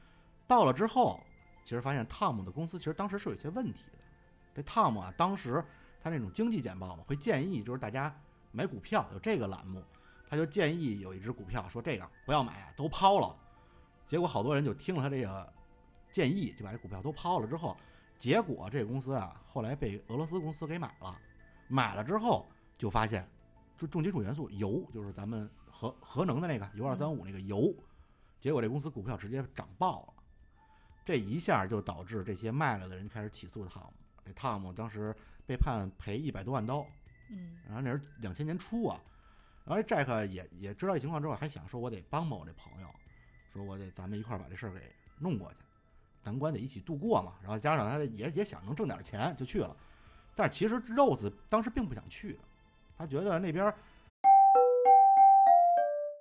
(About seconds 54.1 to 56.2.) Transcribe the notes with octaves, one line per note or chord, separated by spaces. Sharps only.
G5
B4
G5
G5
F5
D5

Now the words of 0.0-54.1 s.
到了之后，其实发现汤姆的公司其实当时是有些问题的。这汤姆啊，当时他那种经济简报嘛，会建议就是大家买股票有这个栏目，他就建议有一只股票说这个不要买，都抛了。结果好多人就听了他这个建议，就把这股票都抛了之后，结果这个公司啊后来被俄罗斯公司给买了。买了之后就发现，就重金属元素铀，就是咱们核核能的那个铀二三五那个铀，结果这公司股票直接涨爆了。这一下就导致这些卖了的人开始起诉汤姆。这汤姆当时被判赔一百多万刀，嗯然后那是两千年初啊。然后这 Jack 也也知道这情况之后，还想说我得帮帮我这朋友，说我得咱们一块儿把这事儿给弄过去，难关得一起度过嘛。然后加上他也也想能挣点钱，就去了。但其实 Rose 当时并不想去，他觉得那边儿